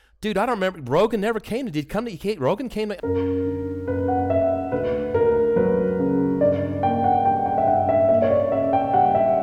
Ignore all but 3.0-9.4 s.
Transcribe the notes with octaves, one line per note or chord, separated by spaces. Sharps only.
F#2 A#4
D3
F#2 B4
F#5
F#2 E5
D2 B4
D2 A#4
F#3 B4
C#3
G2 D5
A#3 G5
F#5
G3 G5
G5
E5
G2 F#5
E5
A#3 E5
C#5
D5
C#3 E5
G5
G3 F#5
E5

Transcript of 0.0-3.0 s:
dude, I don't remember. Rogan never came to. Did come to? Came, Rogan came to.